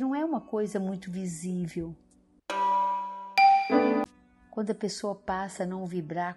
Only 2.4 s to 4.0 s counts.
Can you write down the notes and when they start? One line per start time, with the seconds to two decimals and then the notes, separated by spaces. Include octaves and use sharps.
2.50 G3
3.38 G5
3.70 A3 B3 D4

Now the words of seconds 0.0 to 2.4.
não é uma coisa muito visível.